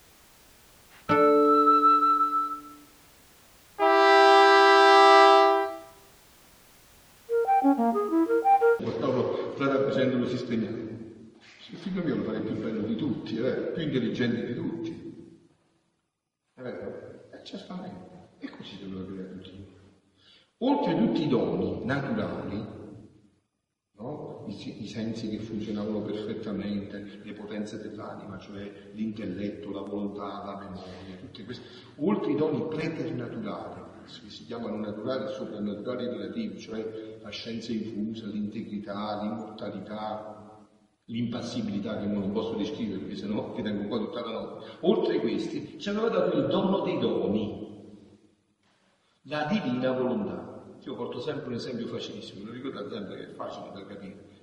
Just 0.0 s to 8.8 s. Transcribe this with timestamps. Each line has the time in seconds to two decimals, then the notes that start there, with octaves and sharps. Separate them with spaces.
1.09 D4 A4 E6
3.81 E4 G4
7.30 A#4
7.46 G5
7.63 C#4
7.77 A#3
7.94 G#4
8.10 E4
8.28 A#4
8.44 G5
8.61 A#4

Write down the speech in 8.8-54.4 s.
portarlo strada facendo lo sistemiamo. Il figlio mio lo farebbe più bello di tutti, eh? più intelligente di tutti. È vero? E c'è spavento. E così lo creare tutti. Oltre a tutti i doni naturali, no? I, I, sensi che funzionavano perfettamente, le potenze dell'anima, cioè l'intelletto, la volontà, la memoria, tutte queste, oltre i doni preternaturali, che si chiamano naturali e soprannaturali relativi, cioè la scienza infusa, l'integrità, l'immortalità, l'impassibilità che non posso descrivere perché sennò ti tengo qua tutta la notte. Oltre a questi ci aveva dato il dono dei doni, la divina volontà. Io porto sempre un esempio facilissimo, lo ricordate sempre che è facile da capire.